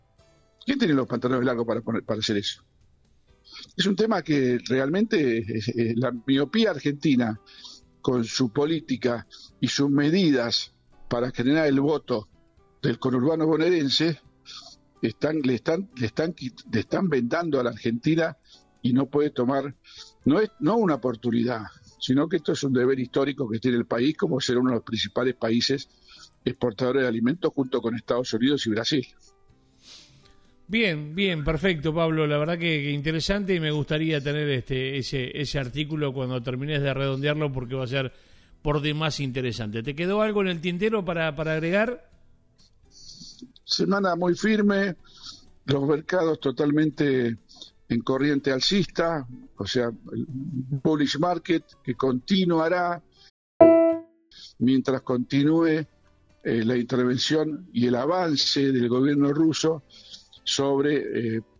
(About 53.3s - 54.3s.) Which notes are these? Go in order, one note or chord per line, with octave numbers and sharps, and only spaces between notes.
E4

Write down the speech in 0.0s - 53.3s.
¿Quién tiene los pantalones largos para, poner, para hacer eso? Es un tema que realmente eh, eh, la miopía argentina, con su política y sus medidas para generar el voto del conurbano bonaerense, le, están, le, le están vendando a la Argentina y no puede tomar, no es no una oportunidad, sino que esto es un deber histórico que tiene el país como ser uno de los principales países exportadores de alimentos junto con Estados Unidos y Brasil. Bien, bien, perfecto, Pablo. La verdad que, interesante y me gustaría tener este ese, ese artículo cuando termines de redondearlo porque va a ser por demás interesante. ¿Te quedó algo en el tintero para, para agregar? Semana muy firme, los mercados totalmente en corriente alcista, o sea, el bullish market que continuará